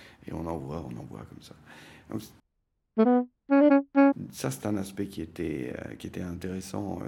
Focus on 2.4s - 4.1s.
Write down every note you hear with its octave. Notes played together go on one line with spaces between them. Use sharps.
A3
B3
C#4
D4
C#4
C#4